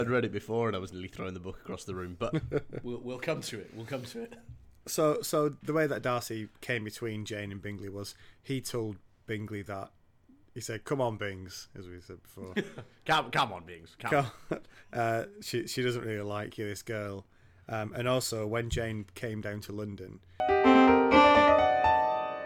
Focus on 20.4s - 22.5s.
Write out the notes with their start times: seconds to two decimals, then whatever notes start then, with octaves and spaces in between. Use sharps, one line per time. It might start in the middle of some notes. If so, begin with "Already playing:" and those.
Already playing: D#5 F#5
20.49 G4
20.64 C4 A4
20.88 A#4
21.12 D4 C5
21.24 D5
21.35 D5
21.48 D#5
21.58 F#5
21.84 A5